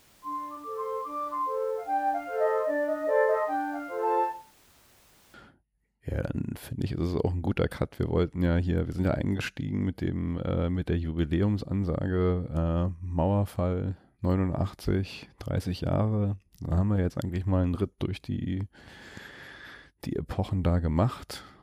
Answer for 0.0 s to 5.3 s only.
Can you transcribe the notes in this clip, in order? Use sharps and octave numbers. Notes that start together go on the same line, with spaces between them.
D4 C6
D6
A4 C5
C6
D4 D6
C6
A4 C5
F5
D4 G5
F5
A4 C5
D#5
D4 D5
D#5
A4 C5 D5
D#5
D4 G5
F5
F4 A4 C5
A5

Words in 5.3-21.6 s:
Ja, dann finde ich, ist es auch ein guter Cut. Wir wollten ja hier, wir sind ja eingestiegen mit dem, äh, mit der Jubiläumsansage, äh, Mauerfall 89, 30 Jahre. Da haben wir jetzt eigentlich mal einen Ritt durch die, die Epochen da gemacht,